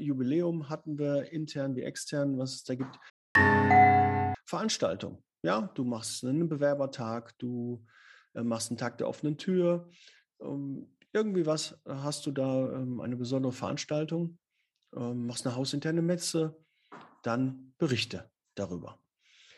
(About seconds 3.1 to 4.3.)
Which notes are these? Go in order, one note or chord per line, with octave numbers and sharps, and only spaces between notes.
G2 C3 G#3 C#6 A6 A#6
F#5